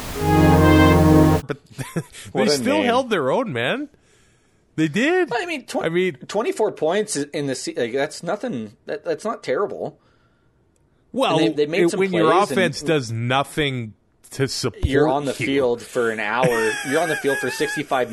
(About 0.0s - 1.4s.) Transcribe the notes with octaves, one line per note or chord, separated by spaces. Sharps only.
F2 D#3 G#4
C5